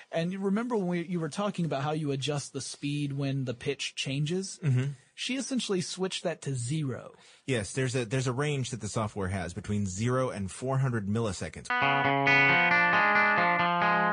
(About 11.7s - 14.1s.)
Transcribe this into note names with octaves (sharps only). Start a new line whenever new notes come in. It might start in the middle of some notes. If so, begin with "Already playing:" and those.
Already playing: B3
C#3
C#3
B3
F3
D4
G#3
D4
F3
F3
G#3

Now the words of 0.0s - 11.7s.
And you remember when we, you were talking about how you adjust the speed when the pitch changes? Mm-hmm. She essentially switched that to zero. Yes, there's a there's a range that the software has between zero and 400 milliseconds,